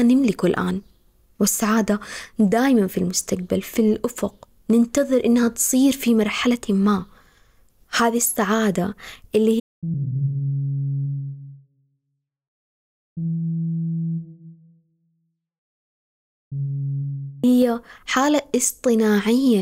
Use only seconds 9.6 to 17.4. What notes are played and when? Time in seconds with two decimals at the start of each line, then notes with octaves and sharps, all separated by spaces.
9.83 E3
9.94 C#3
10.04 B2
10.15 C#3
13.17 E3
16.52 C#3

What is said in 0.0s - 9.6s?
نملكه الآن. والسعادة دائما في المستقبل في الأفق. ننتظر إنها تصير في مرحلة ما. هذه السعادة اللي